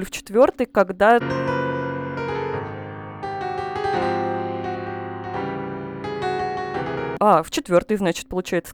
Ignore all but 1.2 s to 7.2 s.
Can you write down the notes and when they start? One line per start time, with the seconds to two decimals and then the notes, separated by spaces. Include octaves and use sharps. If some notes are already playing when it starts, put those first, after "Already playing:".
Already playing: F#1 F#2 C#3 F3 A#3
1.30 C5
1.48 B4
2.17 A#4
2.28 G#4
2.35 A4
2.53 G#1 G#2 D#3
3.23 G4
3.41 F#4
3.58 G4
3.76 G#4
3.84 G4
3.93 G#2 F3 G#3 C4 F#4
4.02 G4
4.64 F#4
4.75 F#4
4.86 G4
5.24 F#4
5.33 D2 C#3 E3 G3 G4
6.04 G#4
6.22 F#4
6.39 F#4
6.57 F#4
6.74 D2 C3 E3 G4
6.86 G#4
6.97 A#4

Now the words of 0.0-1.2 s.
в четвертой, когда...